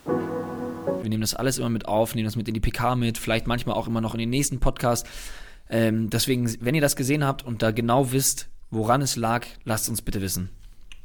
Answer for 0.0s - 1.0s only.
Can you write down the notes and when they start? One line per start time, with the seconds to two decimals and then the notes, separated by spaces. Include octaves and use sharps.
0.06 G#1 F#2 E3 B3 F#4
0.87 F#3 C#4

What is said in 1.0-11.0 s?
Wir nehmen das alles immer mit auf, nehmen das mit in die PK mit, vielleicht manchmal auch immer noch in den nächsten Podcast. Ähm, deswegen, wenn ihr das gesehen habt und da genau wisst, woran es lag, lasst uns bitte wissen.